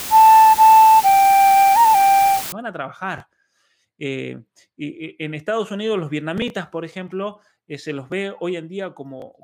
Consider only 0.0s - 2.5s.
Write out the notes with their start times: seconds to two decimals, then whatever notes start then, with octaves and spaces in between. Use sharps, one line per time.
0.12 A5
0.58 A5
1.04 G5
1.76 A#5
1.85 A5
1.94 G5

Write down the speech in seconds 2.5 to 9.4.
van a trabajar eh, en Estados Unidos los vietnamitas, por ejemplo, eh, se los ve hoy en día como,